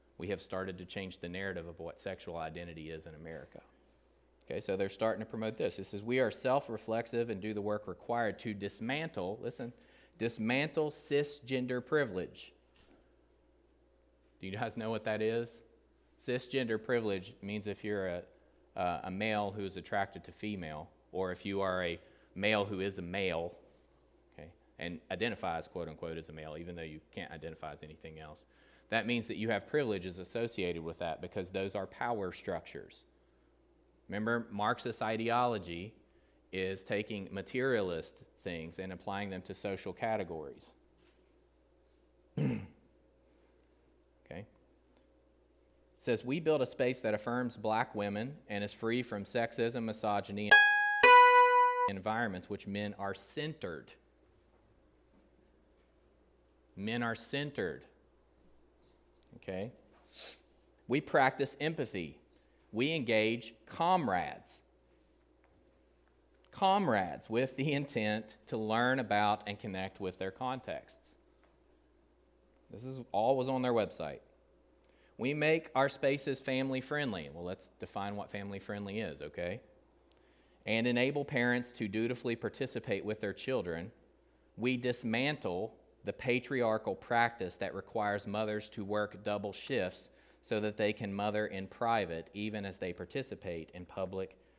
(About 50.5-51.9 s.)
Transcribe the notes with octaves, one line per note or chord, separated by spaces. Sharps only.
G#5
B4